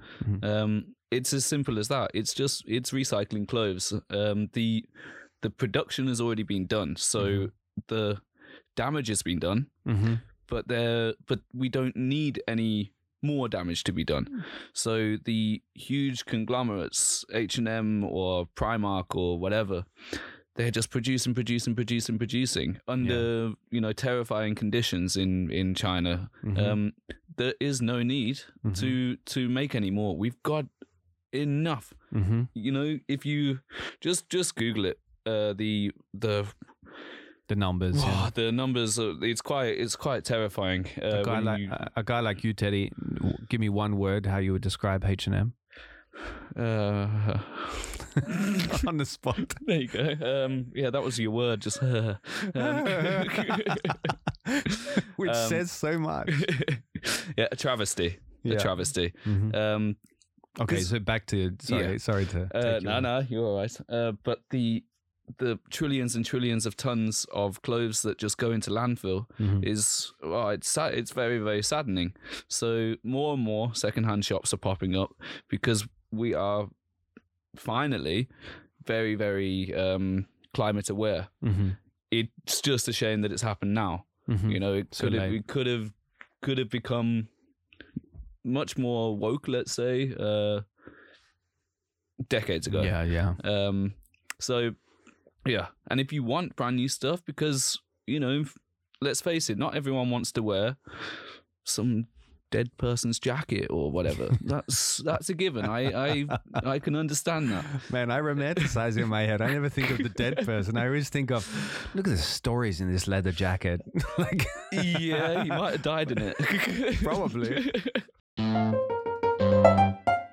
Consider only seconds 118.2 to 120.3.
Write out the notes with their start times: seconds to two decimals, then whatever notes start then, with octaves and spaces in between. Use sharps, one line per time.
118.39 A2
118.55 F5
118.72 C5
118.90 A#4
119.06 A#4
119.23 A#4
119.40 G2 C5
119.52 C5
119.65 E5
119.78 G5
120.07 F5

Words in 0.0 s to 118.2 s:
Mhm. Um, it's as simple as that. It's just it's recycling clothes. Um, the the production has already been done, so the damage has been done hmm but there but we don't need any more damage to be done. So the huge conglomerates h&m or primark or whatever they're just producing producing producing producing under you know terrifying conditions in in china. Mhm. um there is no need Mhm. to to make any more. We've got enough. Hmm you know if you just just google it uh the the The numbers. yeah. Wow, the numbers are, it's quite it's quite terrifying. Uh, a guy like you- a guy like you, Teddy. Give me one word how you would describe H and M uh, on the spot. there you go. Um, yeah, that was your word. Just um, Which Um, says so much. yeah, a travesty. Yeah. A travesty. Mhm. Um, Okay, so back to sorry, Yeah. sorry to. uh, no, no, you're all right. Uh, but the the trillions and trillions of tons of clothes that just go into landfill Mhm. is well, it's sad, it's very very saddening. So more and more secondhand shops are popping up because we are finally very very um, climate aware. Mhm. It's just a shame that it's happened now. Mhm. You know, it So could have we could have could have become much more woke. Let's say uh, decades ago. Yeah, yeah. Um, so, yeah. And if you want brand new stuff, because, you know, let's face it, not everyone wants to wear some dead person's jacket or whatever. that's that's a given. I, I I can understand that. Man, I romanticize in my head. I never think of the dead person. I always think of, look at the stories in this leather jacket. like, Yeah, he might have died in it. Probably.